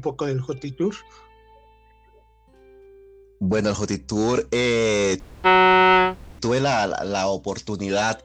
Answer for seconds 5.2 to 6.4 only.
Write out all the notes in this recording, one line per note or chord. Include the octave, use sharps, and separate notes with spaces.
F#3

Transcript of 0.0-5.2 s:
poco del Hoti Tour. Bueno, el Hoti Tour, eh,